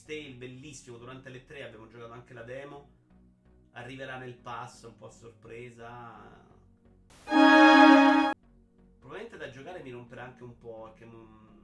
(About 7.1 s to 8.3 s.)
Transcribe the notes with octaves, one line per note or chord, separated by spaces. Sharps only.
C#4 D#4 G#5